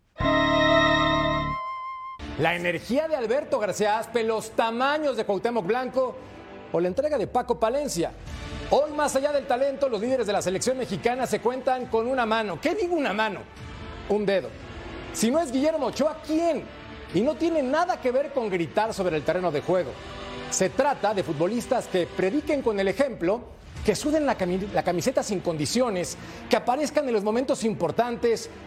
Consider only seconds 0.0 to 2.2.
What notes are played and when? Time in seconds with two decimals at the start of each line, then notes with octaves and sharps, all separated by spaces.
0.20 D1 C#4 D#4 D#5 E5 C6 A#6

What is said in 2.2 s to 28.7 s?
la energía de Alberto García Aspe, los tamaños de Cuauhtémoc Blanco o la entrega de Paco Palencia. Hoy, más allá del talento, los líderes de la selección mexicana se cuentan con una mano. ¿Qué digo una mano? Un dedo. Si no es Guillermo Ochoa, ¿quién? Y no tiene nada que ver con gritar sobre el terreno de juego. Se trata de futbolistas que prediquen con el ejemplo, que suden la, cami- la camiseta sin condiciones, que aparezcan en los momentos importantes